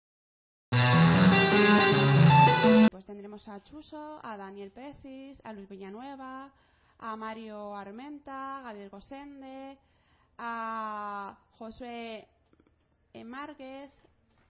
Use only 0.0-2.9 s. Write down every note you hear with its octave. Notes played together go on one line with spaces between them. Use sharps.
B2
E2
F#2
G4
G#3
G4
C#3
E2
A5
B4
A3